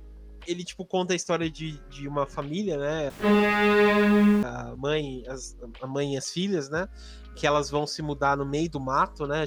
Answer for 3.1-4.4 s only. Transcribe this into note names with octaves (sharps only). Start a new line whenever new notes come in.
G#3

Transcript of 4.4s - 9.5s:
A mãe, as, a mãe e as filhas, né? Que elas vão se mudar no meio do mato, né?